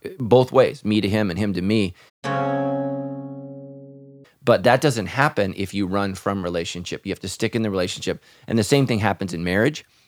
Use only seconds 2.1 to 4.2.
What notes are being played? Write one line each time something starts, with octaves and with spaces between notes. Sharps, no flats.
C#3 F#3 C4 C#4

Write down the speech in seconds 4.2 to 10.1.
But that doesn't happen if you run from relationship. You have to stick in the relationship. And the same thing happens in marriage.